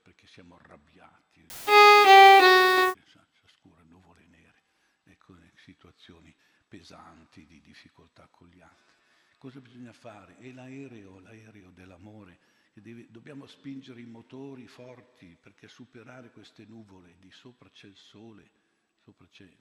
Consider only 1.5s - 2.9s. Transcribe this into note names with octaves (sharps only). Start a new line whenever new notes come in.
G#4
G4
F#4